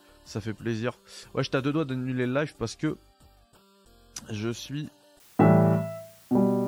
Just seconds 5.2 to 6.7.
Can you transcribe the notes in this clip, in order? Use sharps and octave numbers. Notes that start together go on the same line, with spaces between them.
A2 E3 G3 E5
B2 G3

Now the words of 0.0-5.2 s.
ça fait plaisir. Ouais, j'étais à deux doigts d'annuler le live parce que je suis,